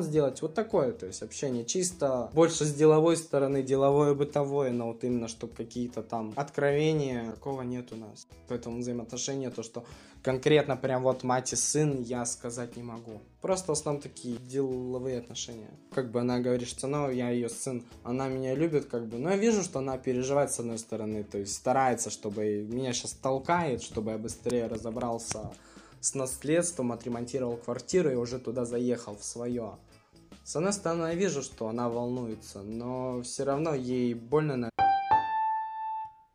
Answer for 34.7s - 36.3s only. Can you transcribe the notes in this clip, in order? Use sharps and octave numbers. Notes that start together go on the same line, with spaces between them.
G5
A5